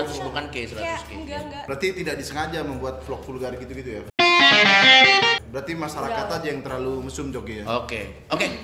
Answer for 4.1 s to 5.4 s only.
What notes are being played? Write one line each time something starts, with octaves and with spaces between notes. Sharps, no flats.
F4
C#4
G#3
G3
C4
G4
A#4